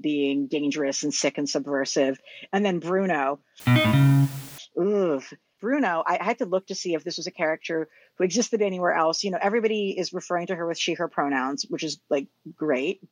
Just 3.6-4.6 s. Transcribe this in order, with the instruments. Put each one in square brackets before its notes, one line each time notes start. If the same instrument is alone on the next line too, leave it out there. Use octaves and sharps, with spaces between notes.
[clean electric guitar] B2
D#4
A2
C#3